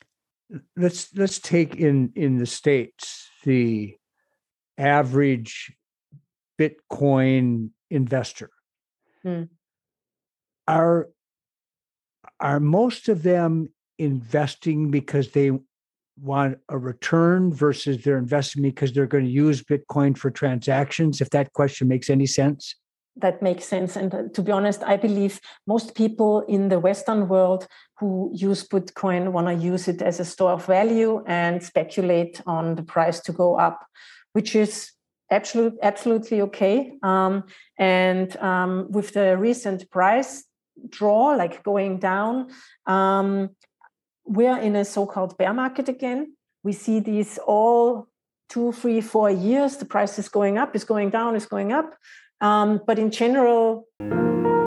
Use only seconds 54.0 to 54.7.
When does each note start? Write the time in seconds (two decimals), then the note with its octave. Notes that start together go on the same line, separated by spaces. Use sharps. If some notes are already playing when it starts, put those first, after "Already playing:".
Already playing: G#2
54.11 F3 A#3
54.45 A#4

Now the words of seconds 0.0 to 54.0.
let's let's take in in the states the average Bitcoin investor. Hmm. Are are most of them investing because they want a return versus they're investing because they're going to use Bitcoin for transactions? If that question makes any sense. That makes sense. And uh, to be honest, I believe most people in the Western world who use Bitcoin want to use it as a store of value and speculate on the price to go up, which is absolutely absolutely okay. Um, and um, with the recent price draw, like going down, um, we're in a so-called bear market again. We see these all two, three, four years. The price is going up, is going down, is going up. Um, but in general,